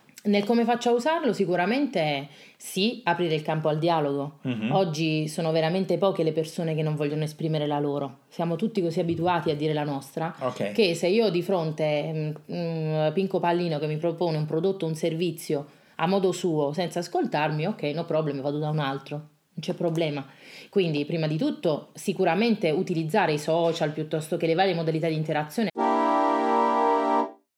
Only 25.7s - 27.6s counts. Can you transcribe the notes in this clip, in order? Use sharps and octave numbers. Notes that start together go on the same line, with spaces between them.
A#3 D4 E4 G4 A#4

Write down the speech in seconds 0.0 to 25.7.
Nel come faccio a usarlo sicuramente sì, aprire il campo al dialogo. Uh-huh. Oggi sono veramente poche le persone che non vogliono esprimere la loro. Siamo tutti così abituati a dire la nostra okay. che se io di fronte a un Pinco Pallino che mi propone un prodotto, un servizio a modo suo, senza ascoltarmi, ok, no problem, vado da un altro c'è problema. Quindi, prima di tutto, sicuramente utilizzare i social piuttosto che le varie modalità di interazione,